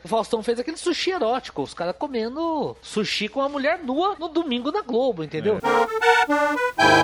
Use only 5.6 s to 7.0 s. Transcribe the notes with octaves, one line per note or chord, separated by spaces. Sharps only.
D3 A#3 C4 A#4
A4
A#4 F#5 A5
D4
B4
D#2 G#2 E4 G5 G#5 G6